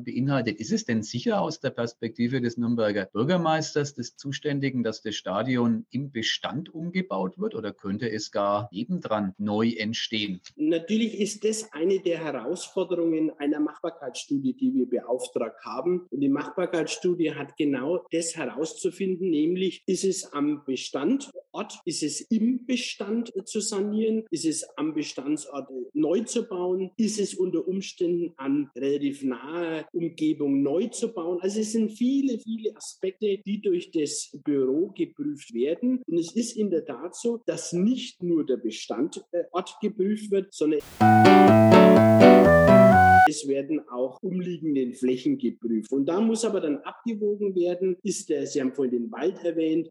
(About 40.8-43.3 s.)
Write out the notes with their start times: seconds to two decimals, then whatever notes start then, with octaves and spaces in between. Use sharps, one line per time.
41.01 A2 F#5
41.25 G3 D4 F#4
41.48 A2 E5
41.72 F#3 A3 D4
41.96 A2
42.20 G3 B3 D4 F#4
42.44 E2 D5
42.67 B2 G3 E5
42.92 F#2 F#5